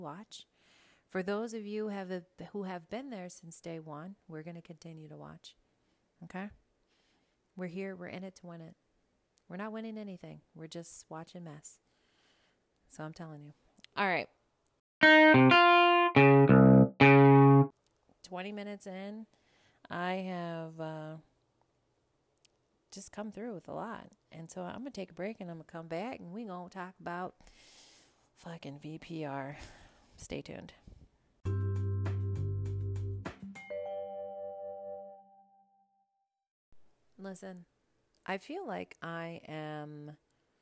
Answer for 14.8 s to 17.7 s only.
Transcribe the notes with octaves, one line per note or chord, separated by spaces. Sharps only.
D#4
C3
F4
C#3
C2
C#3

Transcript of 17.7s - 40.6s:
20 minutes in, I have uh, just come through with a lot. And so I'm going to take a break and I'm going to come back and we're going to talk about fucking VPR. Stay tuned. Listen, I feel like I am